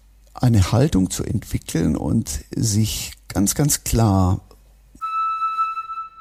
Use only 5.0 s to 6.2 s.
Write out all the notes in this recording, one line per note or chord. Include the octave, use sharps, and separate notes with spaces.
E6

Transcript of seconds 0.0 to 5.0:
eine Haltung zu entwickeln und sich ganz, ganz klar